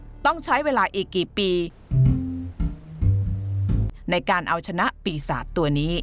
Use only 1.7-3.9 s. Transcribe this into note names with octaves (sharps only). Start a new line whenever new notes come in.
C3
F2 C4
D#3
G2
G2
G#1